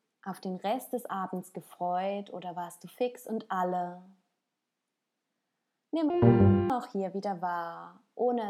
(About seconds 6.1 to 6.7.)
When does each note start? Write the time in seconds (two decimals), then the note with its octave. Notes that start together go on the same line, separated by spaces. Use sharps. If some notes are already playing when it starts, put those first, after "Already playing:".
Already playing: F4
6.22 A#2 G3
6.40 G2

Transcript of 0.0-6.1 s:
auf den Rest des Abends gefreut oder warst du fix und alle Nimm